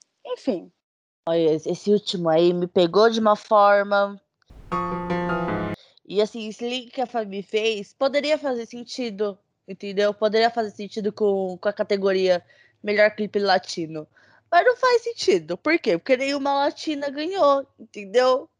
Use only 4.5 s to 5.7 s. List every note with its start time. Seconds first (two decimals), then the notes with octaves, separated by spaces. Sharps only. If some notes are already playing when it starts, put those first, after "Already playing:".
4.72 F3 C#6 D#6
4.92 F3
5.10 F3
5.29 E3 D#6 F6
5.48 G#2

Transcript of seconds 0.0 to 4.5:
enfim. Olha, esse último aí me pegou de uma forma.